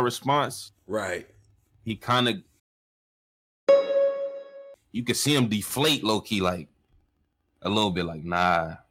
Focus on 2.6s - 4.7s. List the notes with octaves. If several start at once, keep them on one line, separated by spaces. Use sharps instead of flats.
C#5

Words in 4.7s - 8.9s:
you can see him deflate low key like a little bit like nah.